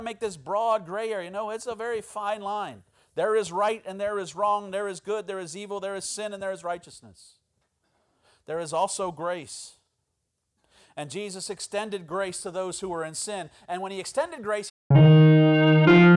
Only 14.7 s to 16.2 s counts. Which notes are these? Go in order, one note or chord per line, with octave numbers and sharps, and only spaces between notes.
C#3
D#3 D#4
F3 F4